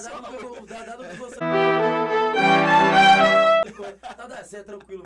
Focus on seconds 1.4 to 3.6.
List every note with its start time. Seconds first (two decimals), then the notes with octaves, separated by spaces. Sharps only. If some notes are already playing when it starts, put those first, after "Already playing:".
Already playing: E3 B3 E4
1.52 G4
1.80 A4
2.09 A4
2.37 E3 G3 C#4 G5
2.64 A5
2.93 G5
3.21 E5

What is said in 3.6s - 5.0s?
coisa. Dadá, você é tranquilo